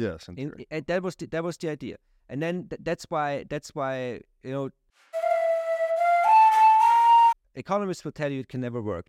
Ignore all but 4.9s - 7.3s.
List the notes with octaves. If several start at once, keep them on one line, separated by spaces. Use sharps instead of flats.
E5
F5
E5
F5
A5
A5
A#5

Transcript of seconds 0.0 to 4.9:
Yes. in In, theory. and that was the, that was the idea. And then th- that's why that's why you know